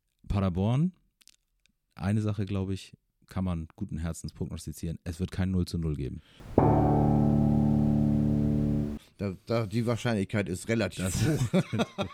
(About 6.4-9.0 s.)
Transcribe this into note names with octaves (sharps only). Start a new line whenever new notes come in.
D2 A2 C3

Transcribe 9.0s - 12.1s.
Da, da, die Wahrscheinlichkeit ist relativ Das- hoch.